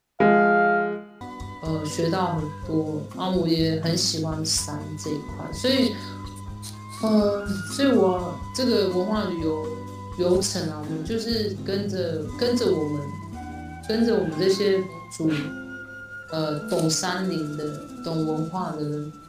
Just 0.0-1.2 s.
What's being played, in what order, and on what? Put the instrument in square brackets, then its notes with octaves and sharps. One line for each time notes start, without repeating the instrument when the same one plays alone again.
[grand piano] F3 G#3 [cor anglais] F5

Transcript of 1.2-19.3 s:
呃，学到很多。然后我也很喜欢山这一块，所以，呃，所以我这个文化旅游流程啊，我们就是跟着跟着我们跟着我们这些主呃懂山林的、懂文化的人